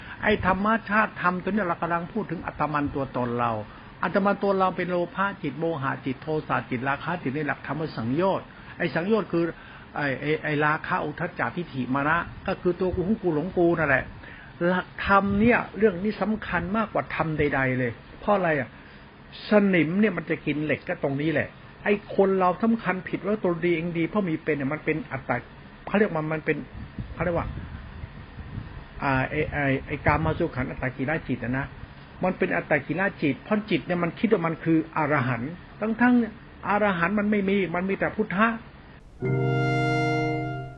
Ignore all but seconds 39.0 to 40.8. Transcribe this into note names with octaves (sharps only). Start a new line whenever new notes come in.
C3 D#3 G3 F5 C7